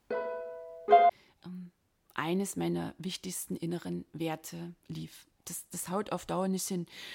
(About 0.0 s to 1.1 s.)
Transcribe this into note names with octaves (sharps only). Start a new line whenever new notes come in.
B4 E5 B5
G#4 B4 C5 F5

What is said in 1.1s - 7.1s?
ähm, eines meiner wichtigsten inneren Werte lief. Das, das haut auf Dauer nicht hin.